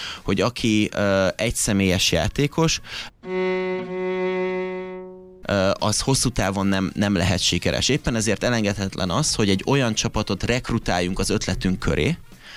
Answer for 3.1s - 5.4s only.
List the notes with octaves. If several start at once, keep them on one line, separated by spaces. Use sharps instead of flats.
F#3
F#3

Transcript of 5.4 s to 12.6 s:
az hosszú távon nem, nem lehet sikeres. Éppen ezért elengedhetetlen az, hogy egy olyan csapatot rekrutáljunk az ötletünk köré,